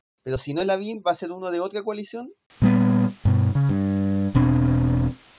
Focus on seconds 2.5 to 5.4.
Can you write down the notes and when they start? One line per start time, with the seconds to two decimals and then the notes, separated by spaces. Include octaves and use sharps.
2.62 A#2 G3 B3
3.25 G2 B2
3.55 C#3
3.69 G2
4.35 E1 B2 C4 D4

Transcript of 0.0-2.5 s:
Pero si no es Lavín, va a ser uno de otra coalición